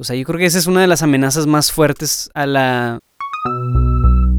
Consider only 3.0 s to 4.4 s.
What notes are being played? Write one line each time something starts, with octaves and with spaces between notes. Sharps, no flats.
C#6
D#6
B2 E6
B1
B1